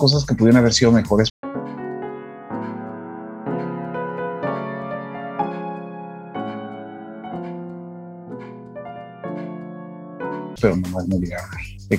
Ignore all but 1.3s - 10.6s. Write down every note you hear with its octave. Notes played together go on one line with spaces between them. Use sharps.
C#4
C#3 G#3 B3 D4
F#4
G#4
A2 F#3 B3
C#3 F3 B3
B4
B4
C#3 F#3 A3 C#4 D5
D5
F5
F3 G#3 C#4 G#5
A2 G#3 C#4 F#5
F#5
F3 B3 F5
B2 G#3 B3
D5
F5
D5
D3 F3 A3 C#5
D3 F#3 A3 C#4 B4